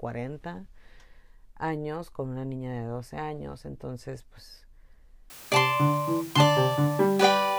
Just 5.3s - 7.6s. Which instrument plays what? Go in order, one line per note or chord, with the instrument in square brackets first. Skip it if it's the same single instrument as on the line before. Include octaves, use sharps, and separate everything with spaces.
[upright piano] C3 [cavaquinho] D5 A5 C6
[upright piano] D3
E3
[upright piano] D3 [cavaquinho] D5 A5 C6
[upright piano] C3
D3
G3
[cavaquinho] G4 B4 D5 G5